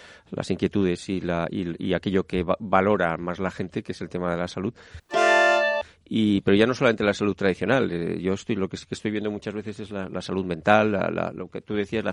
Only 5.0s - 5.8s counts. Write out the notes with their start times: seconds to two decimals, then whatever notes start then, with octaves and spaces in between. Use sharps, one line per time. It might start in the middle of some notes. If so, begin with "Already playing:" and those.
5.13 A3 F4 G4 D5 A5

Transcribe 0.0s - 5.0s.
las inquietudes y, la, y, y aquello que va, valora más la gente, que es el tema de la salud.